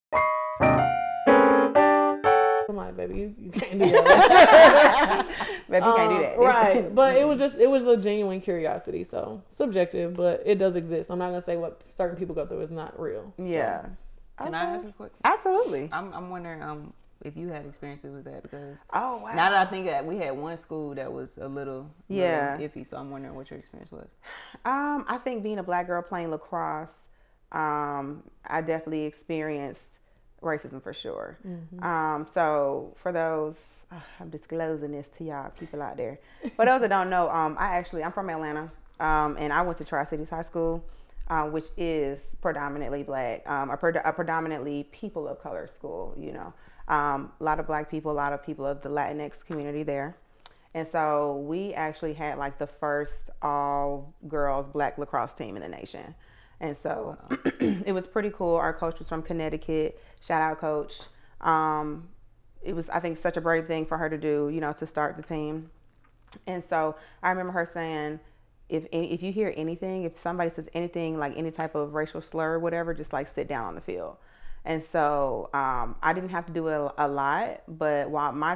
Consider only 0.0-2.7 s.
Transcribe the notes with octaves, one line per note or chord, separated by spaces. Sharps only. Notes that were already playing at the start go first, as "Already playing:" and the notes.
D#5 B5 C#6 C7
D#1 G#1 C3 D4 D#5 D7
F5 F#5
A3 C4 C#4 G#4 A#4 B4
D4 G4 D5 A5
A4 C#5 F#5 G5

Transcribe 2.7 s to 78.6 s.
I'm like, baby, you, you can't do that. Baby, you can't do Um, that. right. But it was just it was a genuine curiosity. So subjective, but it does exist. I'm not gonna say what certain people go through is not real. yeah. Can I ask a quick? Absolutely. I'm I'm wondering um if you had experiences with that because Oh wow. now that I think that we had one school that was a little, Yeah. little iffy, so I'm wondering what your experience was. Um, I think being a black girl playing lacrosse, um, I definitely experienced racism for sure. Um, so for those, uh, I'm disclosing this to y'all people out there. For those that don't know, um, I actually I'm from Atlanta, um, and I went to Tri Cities High School, uh, which is predominantly black, um, a, pred- a predominantly people of color school. You know, um, a lot of black people, a lot of people of the Latinx community there. And so we actually had like the first all girls black lacrosse team in the nation. And so it was pretty cool. Our coach was from Connecticut. Shout out, coach. Um, it was, I think, such a brave thing for her to do, you know, to start the team. And so I remember her saying, if if you hear anything, if somebody says anything like any type of racial slur or whatever, just like sit down on the field. And so um, I didn't have to do it a, a lot, but while my